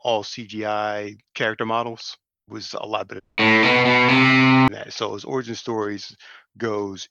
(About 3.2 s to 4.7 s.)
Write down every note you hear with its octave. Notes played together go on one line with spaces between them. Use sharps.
A2
B2
B2
C3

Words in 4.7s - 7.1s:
than that. So as origin stories goes,